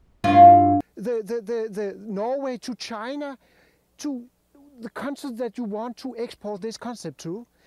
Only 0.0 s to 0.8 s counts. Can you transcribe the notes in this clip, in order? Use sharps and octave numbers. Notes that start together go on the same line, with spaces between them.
G2 E4 F4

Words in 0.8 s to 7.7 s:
the, the, the, the Norway, to China, to the countries that you want to export this concept to,